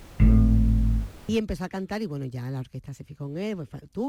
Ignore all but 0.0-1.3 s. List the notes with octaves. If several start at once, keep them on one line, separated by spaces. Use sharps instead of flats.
G#1 A2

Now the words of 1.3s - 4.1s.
Y empezó a cantar y bueno, ya la orquesta se fijó en él, pues, tuvo